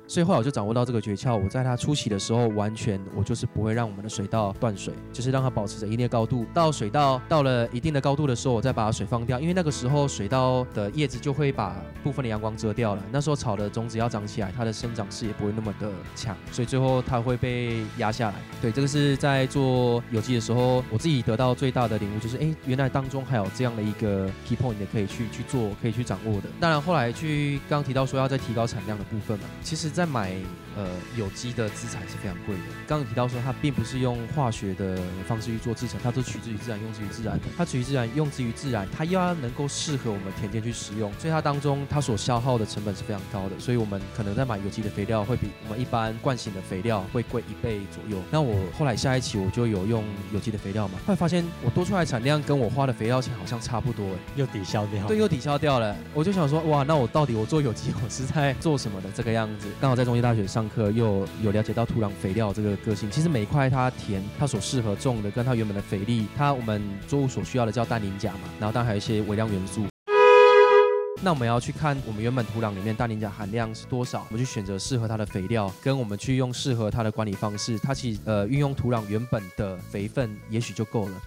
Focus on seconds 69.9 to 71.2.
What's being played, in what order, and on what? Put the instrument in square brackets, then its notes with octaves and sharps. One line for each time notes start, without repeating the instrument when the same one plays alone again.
[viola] G#4 B4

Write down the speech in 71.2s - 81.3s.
那我们要去看我们原本土壤里面氮磷钾含量是多少，我们去选择适合它的肥料，跟我们去用适合它的管理方式，它其实呃运用土壤原本的肥分也许就够了。